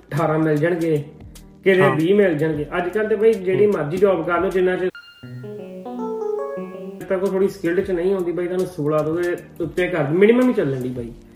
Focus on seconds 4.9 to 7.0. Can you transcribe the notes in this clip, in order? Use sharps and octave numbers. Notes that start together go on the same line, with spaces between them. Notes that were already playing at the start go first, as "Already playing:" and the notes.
F6
B2
G#3
F#3
B3
A4
G#4
C#5
F#3
G3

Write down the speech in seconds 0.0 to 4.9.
18 ਮਿਲ ਜਾਣਗੇ। ਕਿਤੇ 20 ਮਿਲ ਜਾਣਗੇ। ਅੱਜ ਕੱਲ ਤੇ ਬਈ ਜਿਹੜੀ ਮਰਜ਼ੀ ਜੌਬ ਕਰ ਲਓ ਜਿੰਨਾ ਚਿਰ